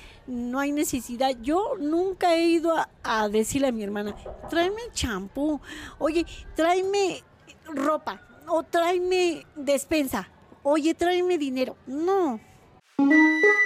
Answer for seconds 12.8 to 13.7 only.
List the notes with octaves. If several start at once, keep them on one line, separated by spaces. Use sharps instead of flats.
C#4
D#4 B6
G#4